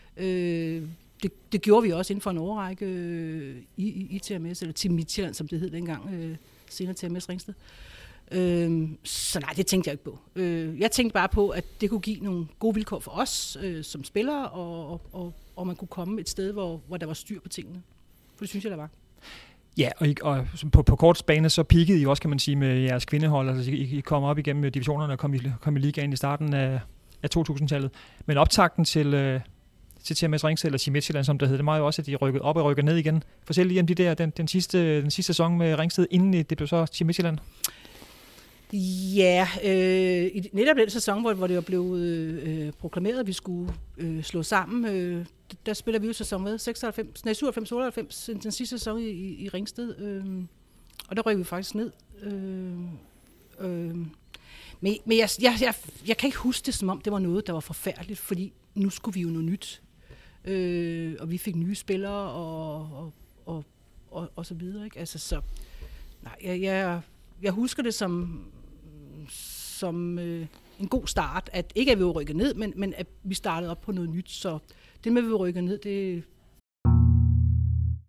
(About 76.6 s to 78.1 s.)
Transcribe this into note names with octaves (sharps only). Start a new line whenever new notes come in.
E2 A#2